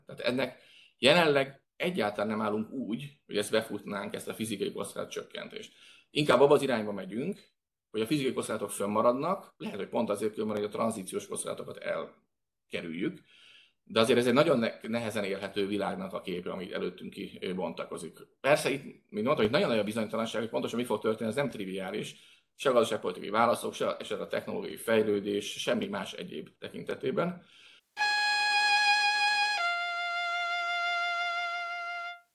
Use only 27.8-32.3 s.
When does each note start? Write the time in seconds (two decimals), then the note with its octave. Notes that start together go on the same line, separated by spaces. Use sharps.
27.99 G#5
29.61 F5